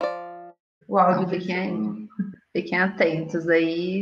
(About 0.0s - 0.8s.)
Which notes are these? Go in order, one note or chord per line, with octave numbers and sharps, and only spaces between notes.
F3 D5